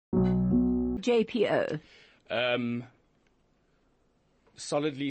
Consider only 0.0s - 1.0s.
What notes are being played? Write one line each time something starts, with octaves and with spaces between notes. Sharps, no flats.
B1 B2 F#3
B1 B2 F#3